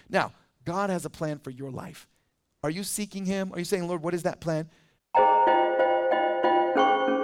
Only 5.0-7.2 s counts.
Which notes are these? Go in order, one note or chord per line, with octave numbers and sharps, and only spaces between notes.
G#4 C5 D#5 G5 A#5
F4 C5 D#5 G5
F4 C5 D#5 G5
F4 C5 D#5 G5
F4 C5 D#5 G5
C#4 G#4 C5 G5 C#6
C#4 G#4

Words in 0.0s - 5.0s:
Now, God has a plan for your life. Are you seeking Him? Are you saying, Lord, what is that plan?